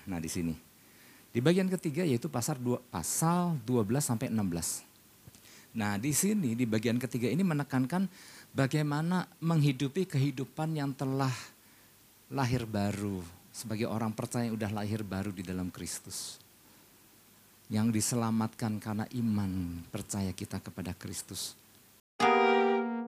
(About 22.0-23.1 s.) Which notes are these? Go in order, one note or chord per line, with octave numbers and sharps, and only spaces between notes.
A#3 B3 G4 G#4 A#4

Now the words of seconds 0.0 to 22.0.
Nah di sini. Di bagian ketiga yaitu pasal 2, pasal 12 sampai 16. Nah di sini di bagian ketiga ini menekankan bagaimana menghidupi kehidupan yang telah lahir baru sebagai orang percaya yang udah lahir baru di dalam Kristus. Yang diselamatkan karena iman percaya kita kepada Kristus.